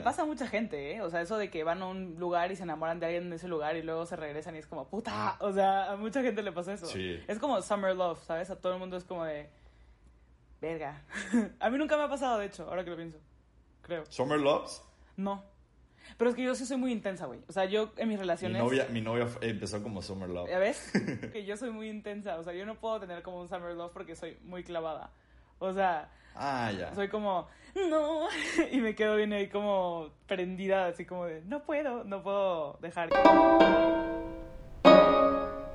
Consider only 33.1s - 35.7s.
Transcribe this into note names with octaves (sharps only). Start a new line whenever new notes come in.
G4 C#5
E4 G4 B5
E4 A#4 C5
C#4 D4 G#4 C#5 D#5